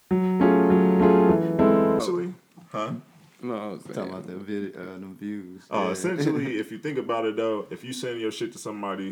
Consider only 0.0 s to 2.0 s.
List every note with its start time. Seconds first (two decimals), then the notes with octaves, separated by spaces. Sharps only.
0.11 F#3
0.40 A3 C#4 F4 G#4
0.70 F#3
0.99 A3 C#4 F4 G#4
1.29 E3
1.59 G#3 C4 E4 A4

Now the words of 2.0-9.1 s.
essentially, huh? No, I was Talking about them, vid- uh, them views. Uh, essentially, if you think about it though, if you send your shit to somebody